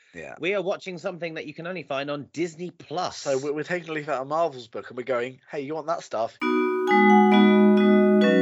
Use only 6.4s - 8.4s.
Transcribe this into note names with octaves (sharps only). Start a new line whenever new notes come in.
B3 D#4 F#4
G#3 D#4 F#4 G#5
F#5
G#3 B3 D#4 F#4 D#5
G#3 D#4 F#4 D#5
F#3 C#4 F#4 B4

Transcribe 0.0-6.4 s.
Yeah. We are watching something that you can only find on Disney Plus. So we're, we're taking a leaf out of Marvel's book and we're going, hey, you want that stuff?